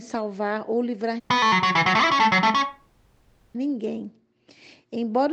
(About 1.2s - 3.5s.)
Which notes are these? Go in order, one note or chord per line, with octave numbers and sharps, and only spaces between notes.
B3
A3
F#3
F#3
E3
F#3
A3
E4
C#4
A3
F#3
A3
C#4